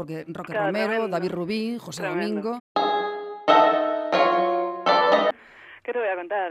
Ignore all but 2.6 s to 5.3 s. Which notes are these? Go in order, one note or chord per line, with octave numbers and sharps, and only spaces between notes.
G#4
D#4 A4 D#5 E5 F#5
F#3 F4 C#5
A4 B4 D5
A3 D#5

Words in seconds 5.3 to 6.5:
Domingo... Que te voy a contar?